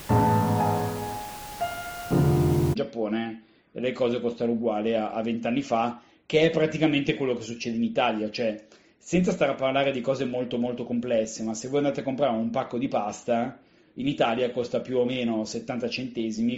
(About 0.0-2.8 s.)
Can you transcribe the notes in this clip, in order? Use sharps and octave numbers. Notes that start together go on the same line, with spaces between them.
A1 G#2 G#3 B3 A5
G#5
F5
F1 E2 D3 F3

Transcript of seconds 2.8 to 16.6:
Giappone le cose costano uguali a vent'anni fa, che è praticamente quello che succede in Italia, cioè senza stare a parlare di cose molto molto complesse, ma se voi andate a comprare un pacco di pasta, in Italia costa più o meno 70 centesimi,